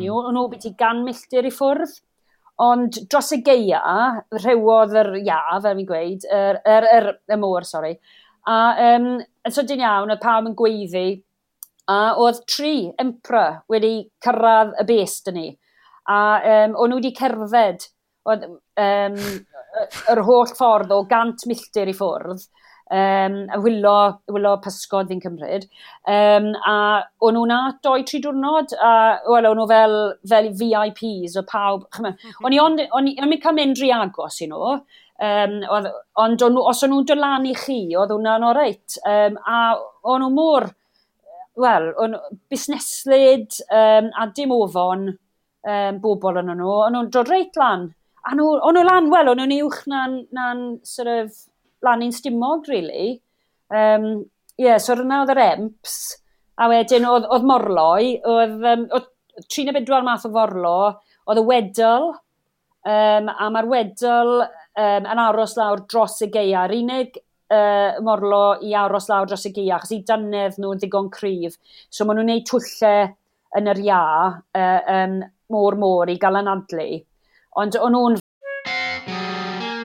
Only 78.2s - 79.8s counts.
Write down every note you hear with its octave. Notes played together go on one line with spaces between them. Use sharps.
C#5
C4 F5 F#5
F#3 G3 G#4
A#3 G#5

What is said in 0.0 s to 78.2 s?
ni, mm. o'n nhw beth i gan milltir i ffwrdd. Ond dros y geia, rhewodd yr ia, fel mi'n gweud, yr, yr, yr, y môr, sori. A um, yn sydyn iawn, oedd pawb yn gweiddi, a oedd tri emperor wedi cyrraedd y best yn ni. A um, o'n nhw wedi cerdded, oedd, um, yr holl ffordd o gant milltir i ffwrdd, um, a wylo, wylo pysgod fi'n cymryd. Um, a o'n nhw'n na doi tri diwrnod, a wel, o'n nhw fel, fel VIPs o pawb. Mhm. O'n i ond, o'n i'n cael mynd rhy agos i nhw, Um, ond on, os o'n nhw'n dylan i chi, oedd hwnna'n oreit. Um, a o'n nhw mor, wel, busneslyd um, a dim ofon um, bobl yn nhw. O'n nhw'n dod reit lan a nhw, o'n nhw lan, wel, o'n nhw'n uwch na'n, na sort of, lan i'n stimog, really. Um, yeah, so rhywna oedd yr emps, a wedyn oedd, oedd morloi, oedd, um, oedd 34 math o forlo, oedd y wedl, um, a mae'r wedl um, yn aros lawr dros y geia. Yr unig uh, morlo i aros lawr dros y geia, achos i dynedd nhw'n ddigon cryf. So maen nhw'n gwneud twyllau yn yr ia, uh, um, môr môr i gael anadlu. Ond o'n nhw'n